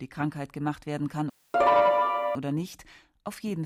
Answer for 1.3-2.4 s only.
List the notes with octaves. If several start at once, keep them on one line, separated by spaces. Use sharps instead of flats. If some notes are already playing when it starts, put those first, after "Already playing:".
F5
D5
B5